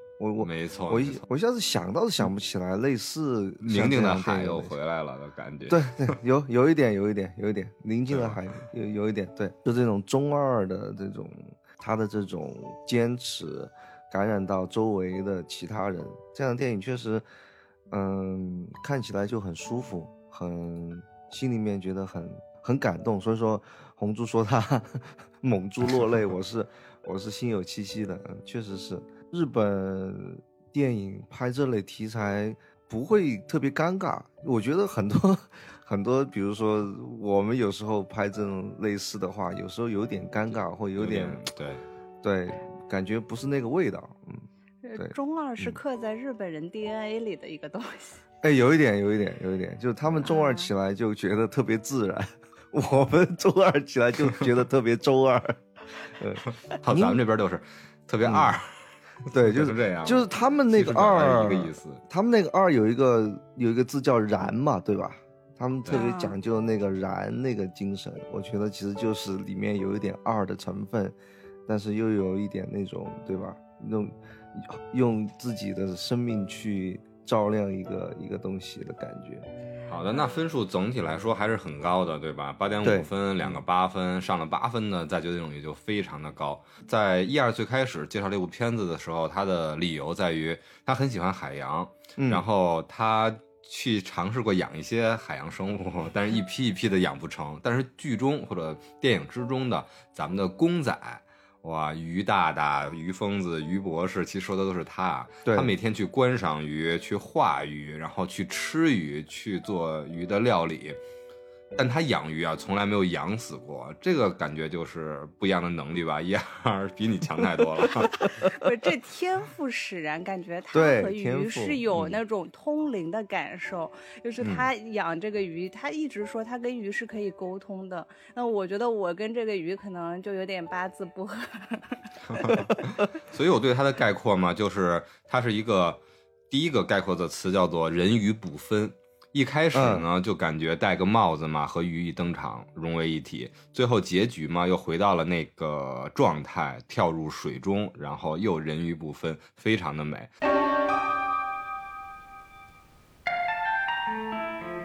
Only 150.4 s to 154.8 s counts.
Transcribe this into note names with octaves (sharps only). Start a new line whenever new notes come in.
C#4 D4 G4 D#5 A5 C#6
G5 D6 D#6
F5
A5
G5
A#5
A3
E4
F3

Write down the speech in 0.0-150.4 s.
我我没错，我一我一下子想到是想不起来类似宁静的海又回来了的感觉。对对，有有一点，有一点，有一点宁静的海有有一点，对，就这种中二的这种他的这种坚持，感染到周围的其他人，这样的电影确实。嗯，看起来就很舒服，很心里面觉得很很感动，所以说红猪说他猛猪落泪，我是我是心有戚戚的。嗯，确实是日本电影拍这类题材不会特别尴尬，我觉得很多很多，比如说我们有时候拍这种类似的话，有时候有点尴尬或有点对对，感觉不是那个味道，嗯。对中二是刻在日本人 DNA 里的一个东西。哎，有一点，有一点，有一点，就是他们中二起来就觉得特别自然，我们中二起来就觉得特别中二。呃，好，咱们这边就是特别二。对， 就是这样。就是他们那个二，一个意思。他们那个二有一个有一个字叫燃嘛，对吧？他们特别讲究那个燃那个精神，我觉得其实就是里面有一点二的成分，但是又有一点那种，对吧？用。用自己的生命去照亮一个一个东西的感觉，好的，那分数总体来说还是很高的，对吧？八点五分，两个八分，上了八分的，在绝对领域就非常的高。在一二最开始介绍这部片子的时候，他的理由在于他很喜欢海洋，然后他去尝试过养一些海洋生物，但是一批一批的养不成。但是剧中或者电影之中的咱们的公仔。哇，于大大、于疯子、于博士，其实说的都是他。他每天去观赏鱼，去画鱼，然后去吃鱼，去做鱼的料理。但他养鱼啊，从来没有养死过，这个感觉就是不一样的能力吧？一二比你强太多了。不是，这天赋使然，感觉他和鱼是有那种通灵的感受。就是他养这个鱼，他一直说他跟鱼是可以沟通的。那我觉得我跟这个鱼可能就有点八字不合。所以我对他的概括嘛，就是他是一个第一个概括的词叫做人鱼不分。一开始呢，就感觉戴个帽子嘛，和鱼一登场融为一体。最后结局嘛，又回到了那个状态，跳入水中，然后又人鱼不分，非常的美。